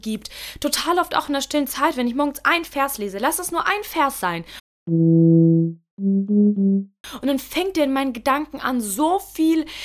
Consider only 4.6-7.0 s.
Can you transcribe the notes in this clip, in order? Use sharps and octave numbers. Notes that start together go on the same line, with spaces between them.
E3
G3
G#3
G3